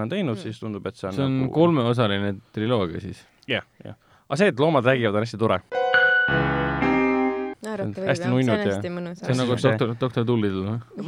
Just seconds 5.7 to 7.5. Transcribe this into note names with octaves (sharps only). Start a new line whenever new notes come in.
B4 C5 F#5
F#6
C#2 E3
C4 D#4 G4 G#5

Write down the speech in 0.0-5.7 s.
on teinud, siis tundub, et see on see on nagu... kolmeosaline triloogia siis. jah, jah. aga see, et loomad räägivad, on hästi tore.